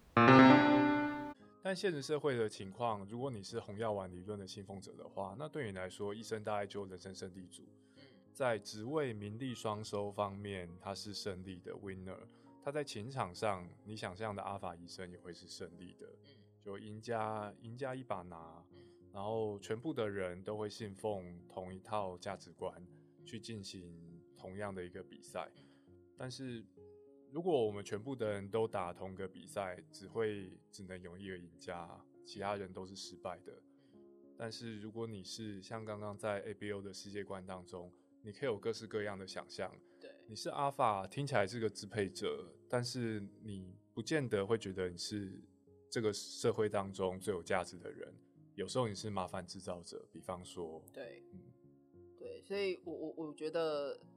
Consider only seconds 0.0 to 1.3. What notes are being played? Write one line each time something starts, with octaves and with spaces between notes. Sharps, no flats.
A#2
C3
C3
D4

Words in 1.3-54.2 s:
但现实社会的情况，如果你是红药丸理论的信奉者的话，那对你来说，医生大概就人生胜利组。嗯，在职位名利双收方面，他是胜利的 winner。他在情场上，你想象的阿法医生也会是胜利的，嗯就赢家赢家一把拿，嗯然后全部的人都会信奉同一套价值观去进行同样的一个比赛。但是，如果我们全部的人都打同个比赛，只会只能有一个赢家，其他人都是失败的。但是如果你是像刚刚在 ABO 的世界观当中，你可以有各式各样的想象。对，你是阿法，听起来是个支配者，但是你不见得会觉得你是这个社会当中最有价值的人。有时候你是麻烦制造者，比方说，对，嗯对，所以我我我觉得，